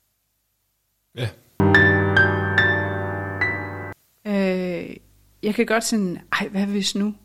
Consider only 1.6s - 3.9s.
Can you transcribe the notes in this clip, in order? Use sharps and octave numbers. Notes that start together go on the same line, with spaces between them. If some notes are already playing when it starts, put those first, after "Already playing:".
Already playing: G2 D#3 G3
A6
G6
A6
B6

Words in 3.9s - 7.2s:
Øh, jeg kan godt sådan, ej, hvad hvis nu?